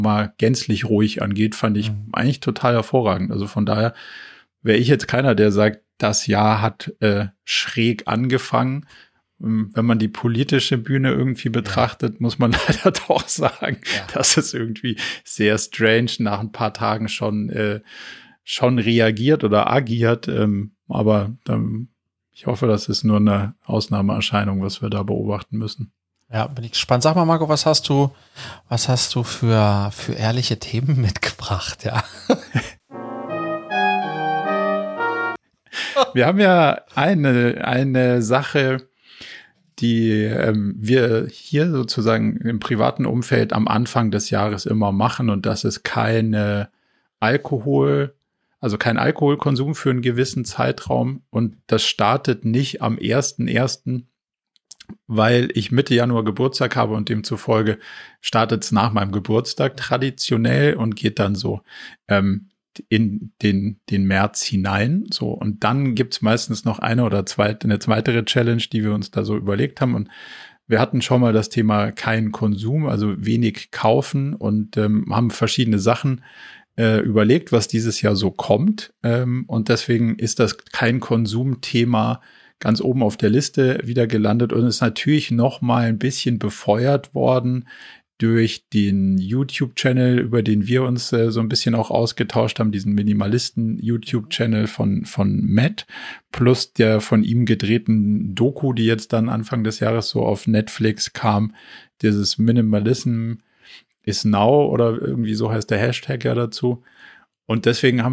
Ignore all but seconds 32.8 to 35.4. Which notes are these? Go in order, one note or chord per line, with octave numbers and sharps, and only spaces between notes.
A#2 C#3 F#3 C4
A2 E3 D#5
G3 F#5 G#5
D#3 F#3 F#4 G5
G3 D4 D5 D#5
A2 F4 F#4 A#4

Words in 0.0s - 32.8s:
mal gänzlich ruhig angeht, fand ich mhm. eigentlich total hervorragend. Also von daher wäre ich jetzt keiner, der sagt, das Jahr hat äh, schräg angefangen. Ähm, wenn man die politische Bühne irgendwie betrachtet, ja. muss man leider doch sagen, ja. dass es irgendwie sehr strange nach ein paar Tagen schon, äh, schon reagiert oder agiert. Ähm, aber ähm, ich hoffe, das ist nur eine Ausnahmeerscheinung, was wir da beobachten müssen. Ja, bin ich gespannt. Sag mal, Marco, was hast du, was hast du für, für ehrliche Themen mitgebracht? Ja.